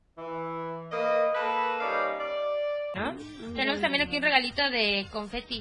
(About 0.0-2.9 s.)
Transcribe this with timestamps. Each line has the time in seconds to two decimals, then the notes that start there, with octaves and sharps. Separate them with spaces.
0.18 E3
0.92 A#3 B4 D#5
1.35 A#3 A4 B4
1.81 G3 C#4 D#4 D5 F5
2.20 D5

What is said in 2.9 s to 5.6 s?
¿no? Tenemos también aquí un regalito de confeti.